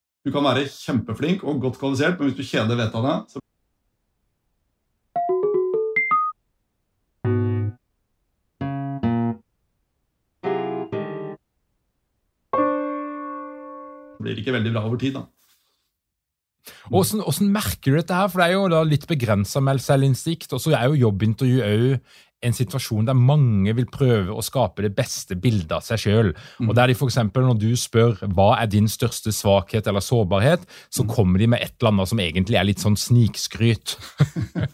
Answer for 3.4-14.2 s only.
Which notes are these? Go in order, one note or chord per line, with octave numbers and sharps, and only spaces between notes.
F5
F#4
G#4
F#4
A4
C7
D#6
G#2 B2
C#3
A#2
C3 F#3 E4 F4 G4 G#4
D3 D#3 G3 G#3 G4
D4 C5 C#6